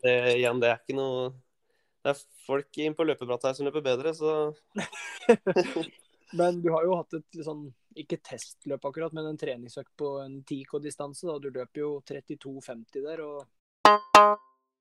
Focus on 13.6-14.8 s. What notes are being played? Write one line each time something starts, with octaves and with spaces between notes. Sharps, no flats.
G#3
G#3